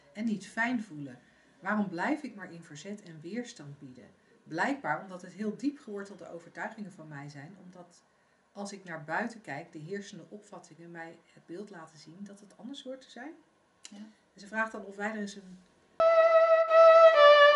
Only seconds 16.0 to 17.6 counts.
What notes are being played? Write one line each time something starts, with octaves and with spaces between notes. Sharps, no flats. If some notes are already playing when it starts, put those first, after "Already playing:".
Already playing: E5
E5
D5